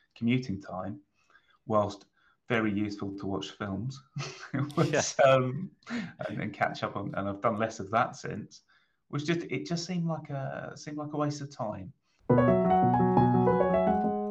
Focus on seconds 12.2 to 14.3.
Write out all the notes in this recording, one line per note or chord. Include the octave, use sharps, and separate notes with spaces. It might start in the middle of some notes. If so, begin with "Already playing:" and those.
B2 B4
C#5
F#3 E5
F#3
F#5
B2
G#5
F#3
B2 G#5
F#3
B4
F#3
C#5
F#3 E5
G#3 F#5
G#3